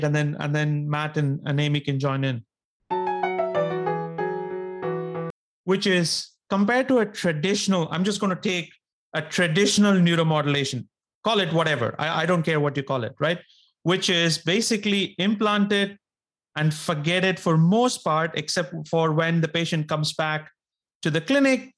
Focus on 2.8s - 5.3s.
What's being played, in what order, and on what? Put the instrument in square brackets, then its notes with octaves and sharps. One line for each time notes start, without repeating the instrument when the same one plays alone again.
[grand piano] F#3 A5
G#5
F#3 F#5
E5
E3 D5
F#4
E3 G#4
F#3 G#4
F#3
E3 F#4
E3